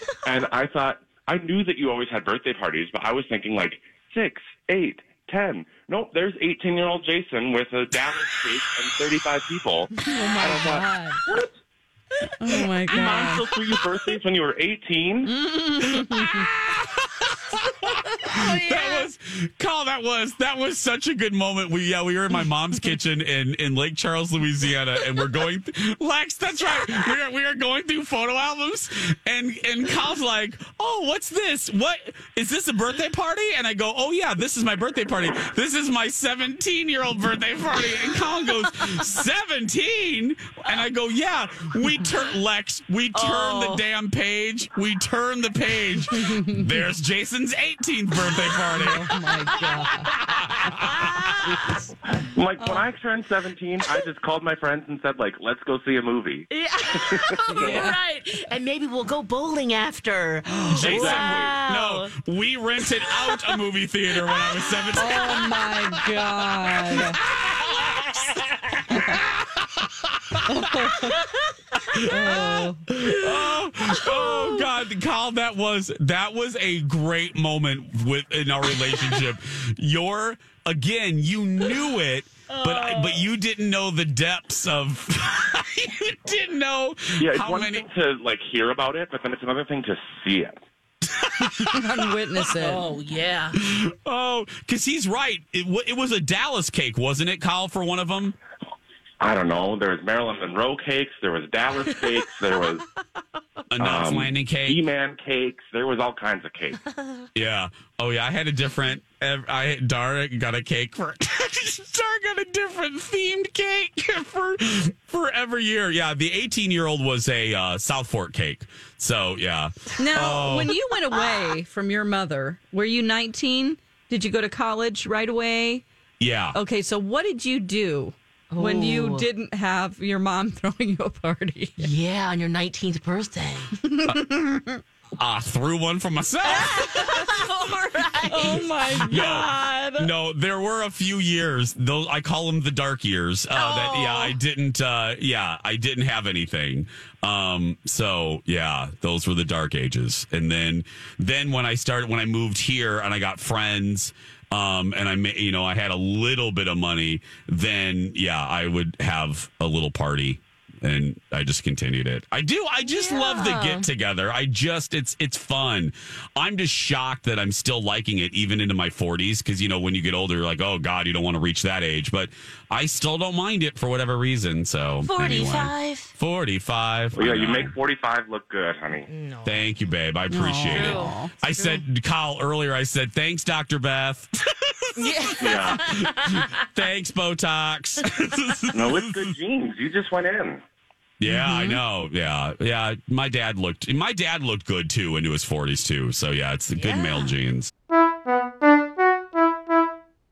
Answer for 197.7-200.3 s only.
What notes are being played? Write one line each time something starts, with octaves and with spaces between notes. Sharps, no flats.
E4
B3
D4
F#4
E4
E4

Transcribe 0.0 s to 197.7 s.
and I thought I knew that you always had birthday parties, but I was thinking like six, eight, ten. Nope, there's 18 year old Jason with a damaged cake and 35 people. Oh my God. Oh my Your mom still threw you birthdays when you were 18? That that was Carl. That was that was such a good moment. We yeah, we were in my mom's kitchen in in Lake Charles, Louisiana, and we're going. Lex, that's right. We are we are going through photo albums, and and Carl's like, "Oh, what's this? What is this a birthday party?" And I go, "Oh yeah, this is my birthday party. This is my 17 year old birthday party." And Colin goes, "17?" And I go, "Yeah." We turn Lex. We turn the oh. damn page. We turn the page. There's Jason's 18th birthday party. Oh my god. Like when I turned 17, I just called my friends and said, like, let's go see a movie. Yeah. right. And maybe we'll go bowling after. Exactly. Wow. No, we rented out a movie theater when I was 17. Oh my god. Oh. oh, oh God, Kyle, that was that was a great moment with in our relationship. You're again, you knew it, but I, but you didn't know the depths of. you didn't know Yeah, it's how one many. thing to, like, hear about it, but then it's another thing to see it. Unwitness it. Oh, yeah. Oh, because he's right. It, wa- it was a Dallas cake, wasn't it, Kyle? For one of them. I don't know. There was Marilyn Monroe cakes. There was Dallas cakes. There was A Knots um, Landing cake. He-Man cakes. There was all kinds of cakes. Yeah. Oh yeah. I had a different. ev- I Dara got a cake for. Dara got a different themed cake for for every year. Yeah. The 18 year old was a uh, Southfork cake. So yeah. Now, Oh. when you went away from your mother, were you 19? Did you go to college right away? Yeah. Okay, so what did you do when you Oh. didn't have your mom throwing you a party? Yeah, on your 19th birthday. I threw one for myself. All right. Oh my No, no, there were a few years. Those I call them the dark years. Uh, That yeah, I didn't. Uh, yeah, I didn't have anything. Um, so yeah, those were the dark ages. And then, then when I started, when I moved here and I got friends, um, and I, ma- you know, I had a little bit of money. Then yeah, I would have a little party. And I just continued it. I do. I just love the get together. I just it's it's fun. I'm just shocked that I'm still liking it even into my 40s because you know when you get older, you're like, oh God, you don't want to reach that age. But I still don't mind it for whatever reason. So anyway. 45. 45. Well, yeah, you make 45 look good, honey. Thank you, babe. I appreciate Aw. it. I said, Kyle, earlier, I said, thanks, Dr. Beth. Yeah. thanks, Botox. no, it's good genes. You just went in. Yeah, I know. Yeah, yeah. My dad looked. My dad looked good too into his forties too. So yeah, it's the good Yeah. male genes.